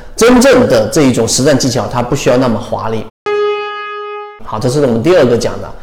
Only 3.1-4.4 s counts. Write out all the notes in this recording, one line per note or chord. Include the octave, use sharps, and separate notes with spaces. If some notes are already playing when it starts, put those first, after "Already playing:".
G#4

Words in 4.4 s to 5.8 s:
好，这是我们第二个讲的。